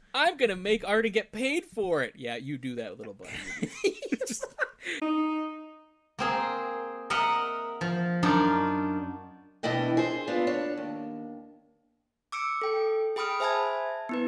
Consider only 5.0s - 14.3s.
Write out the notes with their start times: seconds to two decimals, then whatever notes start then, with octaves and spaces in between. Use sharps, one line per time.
5.02 D#4
6.19 A#3 C4 G#4
7.10 A#4 D#5 E5 F#5
7.81 F3
8.23 F#2 D4 D#4 F4
9.63 B2 E3 D4 E4 D#5 G5
9.97 G#4 C5
10.27 B3 D4 E4 F4
10.47 D4 C#5
10.77 D#2
12.32 D6 E6 C#7 D7
12.62 A4 G5
13.16 G#4 G5 B5 D#6 F6 D7
13.40 C5 E5 G#5 A5 B5 G#6
14.09 B3 E4 B4